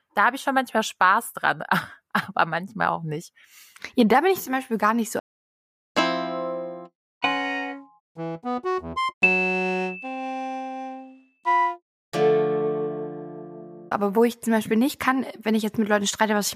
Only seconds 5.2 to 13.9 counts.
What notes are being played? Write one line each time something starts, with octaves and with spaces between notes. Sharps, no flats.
F3 C4 E4
C#4 B4 F#5 G#5 A#5 C6
E3
B3
F#4
E2
C6
F#3 E7
C4
F4 B5
D3 F3 A3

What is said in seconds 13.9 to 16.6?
Aber wo ich zum Beispiel nicht kann, wenn ich jetzt mit Leuten streite, was ich